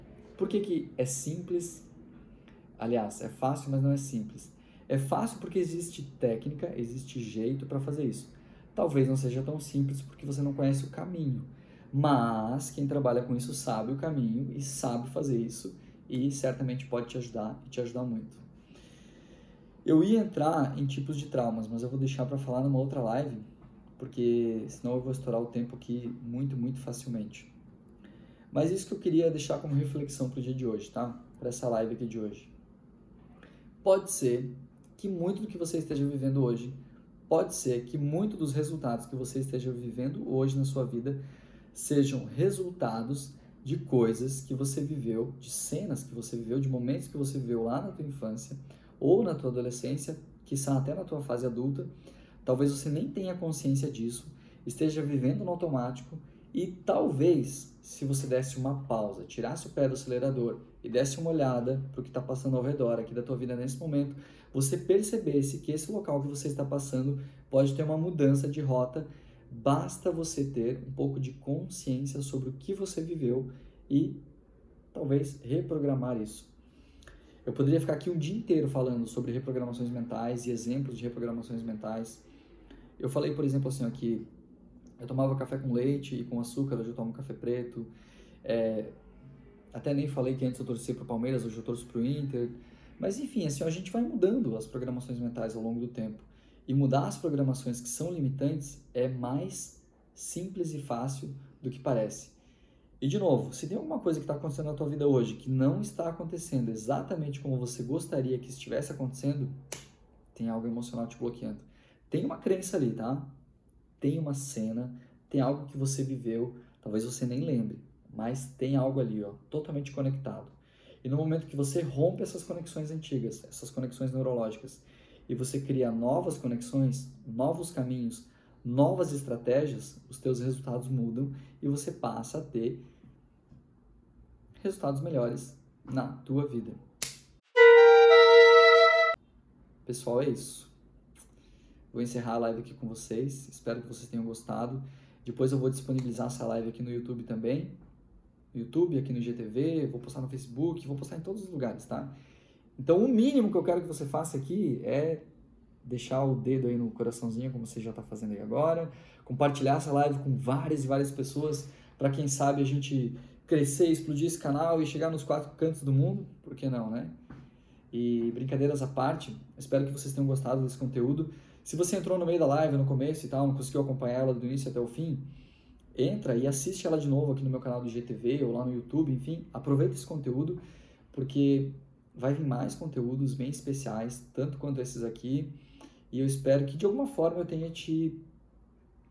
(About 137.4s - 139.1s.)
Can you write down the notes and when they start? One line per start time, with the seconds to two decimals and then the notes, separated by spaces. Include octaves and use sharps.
137.55 A#4 B4
137.76 G5
138.09 E5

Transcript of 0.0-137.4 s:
Por que, que é simples? Aliás, é fácil, mas não é simples. É fácil porque existe técnica, existe jeito para fazer isso. Talvez não seja tão simples porque você não conhece o caminho. Mas quem trabalha com isso sabe o caminho e sabe fazer isso e certamente pode te ajudar e te ajudar muito. Eu ia entrar em tipos de traumas, mas eu vou deixar para falar numa outra live, porque senão eu vou estourar o tempo aqui muito, muito facilmente. Mas isso que eu queria deixar como reflexão para o dia de hoje, tá? Para essa live aqui de hoje. Pode ser que muito do que você esteja vivendo hoje, pode ser que muito dos resultados que você esteja vivendo hoje na sua vida sejam resultados de coisas que você viveu, de cenas que você viveu, de momentos que você viveu lá na tua infância ou na tua adolescência, que são até na tua fase adulta. Talvez você nem tenha consciência disso, esteja vivendo no automático e talvez, se você desse uma pausa, tirasse o pé do acelerador e desse uma olhada para o que está passando ao redor aqui da tua vida nesse momento, você percebesse que esse local que você está passando pode ter uma mudança de rota Basta você ter um pouco de consciência sobre o que você viveu e talvez reprogramar isso. Eu poderia ficar aqui um dia inteiro falando sobre reprogramações mentais e exemplos de reprogramações mentais. Eu falei, por exemplo, assim, aqui, eu tomava café com leite e com açúcar, hoje eu tomo café preto. É, até nem falei que antes eu torcia para o Palmeiras, hoje eu torço para o Inter. Mas enfim, assim, a gente vai mudando as programações mentais ao longo do tempo. E mudar as programações que são limitantes é mais simples e fácil do que parece. E de novo, se tem alguma coisa que está acontecendo na tua vida hoje que não está acontecendo exatamente como você gostaria que estivesse acontecendo, tem algo emocional te bloqueando. Tem uma crença ali, tá? Tem uma cena, tem algo que você viveu, talvez você nem lembre, mas tem algo ali, ó, totalmente conectado. E no momento que você rompe essas conexões antigas, essas conexões neurológicas, e você cria novas conexões, novos caminhos, novas estratégias, os teus resultados mudam e você passa a ter resultados melhores na tua vida.